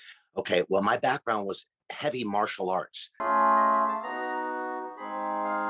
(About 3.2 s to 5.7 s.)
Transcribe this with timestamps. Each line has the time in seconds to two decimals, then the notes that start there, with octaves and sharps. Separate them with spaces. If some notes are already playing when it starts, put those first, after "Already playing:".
Already playing: A3 C#4 F4 G#4
3.56 D#5
3.72 E5
3.89 A5
4.03 B3 D#4 F#4 A#5
4.97 G#3 C4 D#4 G#4 B5
5.44 F5